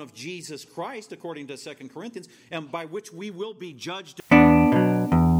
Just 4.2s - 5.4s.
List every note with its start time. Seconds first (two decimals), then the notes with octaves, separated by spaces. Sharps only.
4.31 E2 B3 D4
4.72 B2 F#3
5.12 E2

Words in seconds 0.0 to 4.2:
of Jesus Christ, according to 2 Corinthians, and by which we will be judged